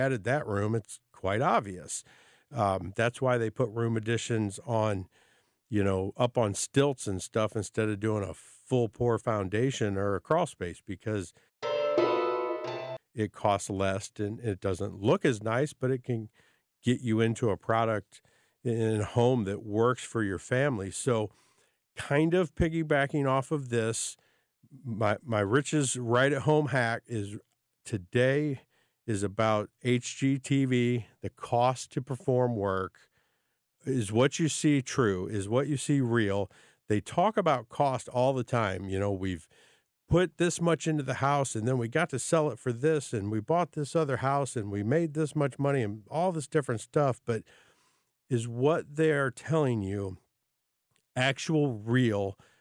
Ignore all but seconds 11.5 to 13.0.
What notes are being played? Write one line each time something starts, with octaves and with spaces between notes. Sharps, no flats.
D3 A4 A#4 C5
F4 F#4 A4 B4 D#5
C3 A5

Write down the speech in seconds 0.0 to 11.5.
added that room." It's quite obvious. Um, that's why they put room additions on, you know, up on stilts and stuff instead of doing a full pour foundation or a crawl space because